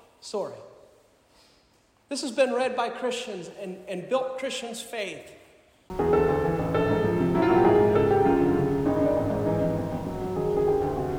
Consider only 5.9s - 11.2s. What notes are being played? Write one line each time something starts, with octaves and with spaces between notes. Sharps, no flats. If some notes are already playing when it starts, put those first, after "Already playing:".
Already playing: F#3
E2 G#4
D2 A4
D2
E3
A1
A#1 A4
G#2
F3
C3
F#3 E4
F4
A#2 F#4
G4
G#2 G#4
G#2
C#3 A4
C#3 G4
F#2 F4
D3
C#3
C#3
G#1 D#4
D#4
G#1 D4
A1
G#2
E3 D#4
F2
G#1
G#1
F#3
F#3
D#3 G#4
F#1 G#4
D2 G4
D2
C3 F#4